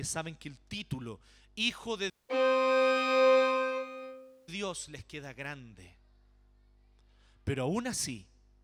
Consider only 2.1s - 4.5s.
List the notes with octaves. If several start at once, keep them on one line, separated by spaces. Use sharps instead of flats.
C4 C5 D#6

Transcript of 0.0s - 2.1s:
saben que el título Hijo de